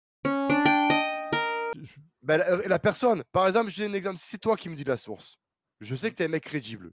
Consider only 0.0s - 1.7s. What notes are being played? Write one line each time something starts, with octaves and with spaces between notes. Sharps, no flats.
C#4
D4
G5
D#5
A#4